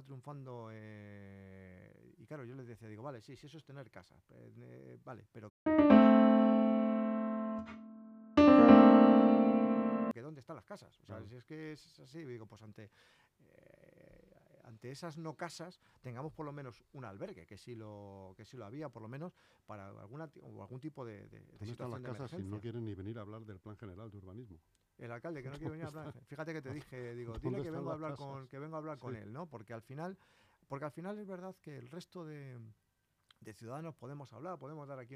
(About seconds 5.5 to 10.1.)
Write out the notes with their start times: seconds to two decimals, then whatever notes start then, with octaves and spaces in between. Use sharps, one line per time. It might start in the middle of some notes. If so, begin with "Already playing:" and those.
5.66 D#4
5.78 D4
5.90 A3 C4
8.37 D4
8.47 C4
8.58 A#3
8.68 A3 C4